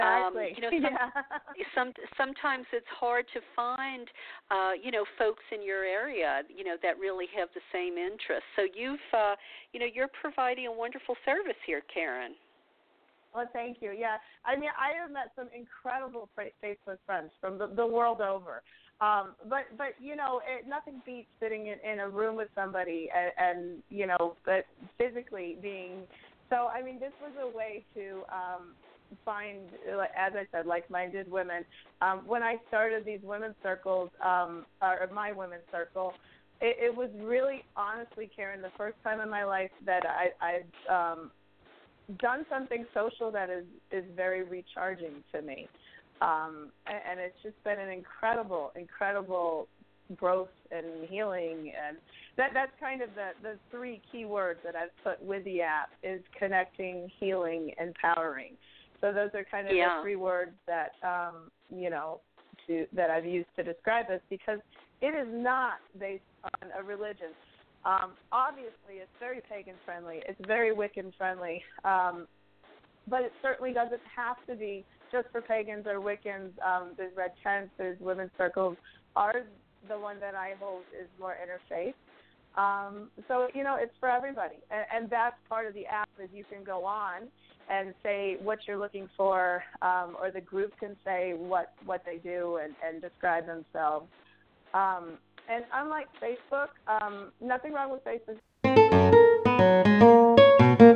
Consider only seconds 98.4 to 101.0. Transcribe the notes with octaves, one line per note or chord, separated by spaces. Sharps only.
C4
A4
F#2
A#4
B3
F#3
G#3
A#3
C#5
B2
A#3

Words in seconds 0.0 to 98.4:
Um, you know, some, yeah. some sometimes it's hard to find, uh, you know, folks in your area, you know, that really have the same interests. So you've, uh, you know, you're providing a wonderful service here, Karen. Well, thank you. Yeah, I mean, I have met some incredible Facebook friends from the, the world over. Um, but but you know, it, nothing beats sitting in, in a room with somebody and, and you know, but physically being. So I mean, this was a way to um, find, as I said, like-minded women. Um, when I started these women's circles, um, or my women's circle, it, it was really, honestly, Karen, the first time in my life that I, I've um, done something social that is is very recharging to me um, and, and it's just been an incredible, incredible growth and healing and that that's kind of the the three key words that I've put with the app is connecting, healing, empowering. So those are kind of yeah. the three words that um, you know to that I've used to describe this because it is not based on a religion. Um, obviously, it's very pagan friendly. It's very Wiccan friendly, um, but it certainly doesn't have to be just for pagans or Wiccans. Um, there's red tents, there's women's circles. Ours, the one that I hold, is more interfaith. Um, so you know, it's for everybody, and, and that's part of the app. Is you can go on and say what you're looking for, um, or the group can say what what they do and, and describe themselves. Um, and unlike Facebook, um, nothing wrong with Facebook.